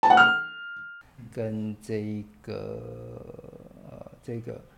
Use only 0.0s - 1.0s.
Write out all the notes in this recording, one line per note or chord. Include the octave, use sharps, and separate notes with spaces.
A5
F#5
F6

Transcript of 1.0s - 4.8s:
跟这一个呃这个。